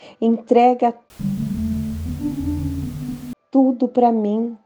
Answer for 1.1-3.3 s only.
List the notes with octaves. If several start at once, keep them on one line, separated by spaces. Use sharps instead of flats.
D3 G3
D3 A3
G3
E2 A3
D3
E2
D3 B3
D3 D4
C#4
E2 D4
D3 C#4
D3
B3
D3
B3